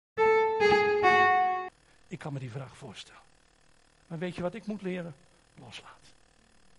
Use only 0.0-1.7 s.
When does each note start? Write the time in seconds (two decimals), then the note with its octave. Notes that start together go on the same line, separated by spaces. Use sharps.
0.18 A4
0.61 G#4
1.03 F#4